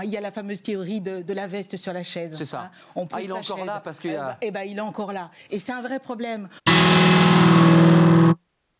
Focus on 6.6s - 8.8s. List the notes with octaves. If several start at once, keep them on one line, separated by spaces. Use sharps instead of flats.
E3 F#3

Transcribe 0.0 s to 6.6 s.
Il y a la fameuse théorie de, la veste sur la chaise. C'est ça. Hein. On ah, il est encore là parce que. Eh, ben, eh ben, il est encore là. Et c'est un vrai problème.